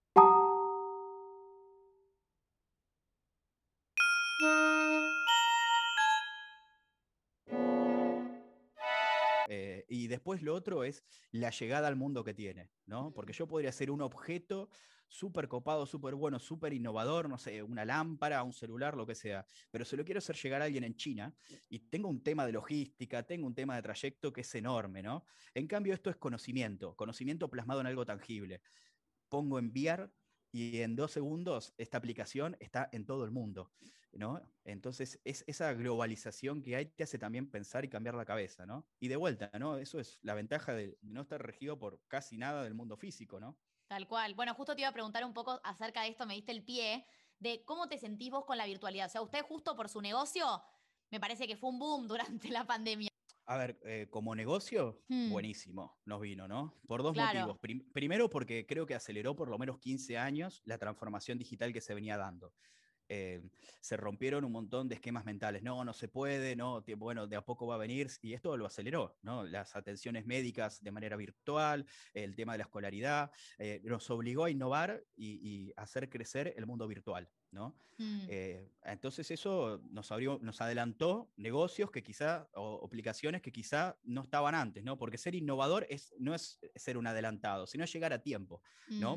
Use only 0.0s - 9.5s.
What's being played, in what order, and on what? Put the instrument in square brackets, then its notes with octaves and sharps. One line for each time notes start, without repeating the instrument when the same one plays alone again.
[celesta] G4 F#5 A5 A#5 D#6
[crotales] F6 D#7
[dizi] D#4 [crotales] E7
[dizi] A#5 [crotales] F#7 G7
[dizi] A5 [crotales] G#6
[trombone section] A#2 C#3 F3 [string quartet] B3
[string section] D#5 E5 F#5 A5 B5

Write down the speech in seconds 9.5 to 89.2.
Eh, y después lo otro es la llegada al mundo que tiene, ¿no? Porque yo podría ser un objeto súper copado, súper bueno, súper innovador, no sé, una lámpara, un celular, lo que sea, pero se lo quiero hacer llegar a alguien en China y tengo un tema de logística, tengo un tema de trayecto que es enorme, ¿no? En cambio, esto es conocimiento, conocimiento plasmado en algo tangible. Pongo enviar y en dos segundos esta aplicación está en todo el mundo, ¿no? Entonces, es, esa globalización que hay te hace también pensar y cambiar la cabeza, ¿no? Y de vuelta, ¿no? Eso es la ventaja de no estar regido por casi nada del mundo físico, ¿no? Tal cual. Bueno, justo te iba a preguntar un poco acerca de esto, me diste el pie, de cómo te sentís vos con la virtualidad. O sea, usted justo por su negocio, me parece que fue un boom durante la pandemia. A ver, eh, como negocio, Hmm. buenísimo, nos vino, ¿no? Por dos Claro. motivos. Prim- primero, porque creo que aceleró por lo menos 15 años la transformación digital que se venía dando. Eh, se rompieron un montón de esquemas mentales. No, no se puede, no, bueno, de a poco va a venir, y esto lo aceleró, ¿no? Las atenciones médicas de manera virtual, el tema de la escolaridad, eh, nos obligó a innovar y, y hacer crecer el mundo virtual, ¿no? Mm. Eh, entonces eso nos abrió, nos adelantó negocios que quizá, o, aplicaciones que quizá no estaban antes, ¿no? Porque ser innovador es, no es ser un adelantado, sino llegar a tiempo, ¿no?